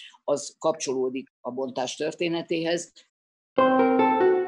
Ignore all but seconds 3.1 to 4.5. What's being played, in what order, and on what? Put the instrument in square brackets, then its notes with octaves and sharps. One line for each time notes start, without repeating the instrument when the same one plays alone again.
[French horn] C4 [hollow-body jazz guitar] C5
[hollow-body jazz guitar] A#4
A4
F#4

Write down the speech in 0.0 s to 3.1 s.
az kapcsolódik a bontás történetéhez,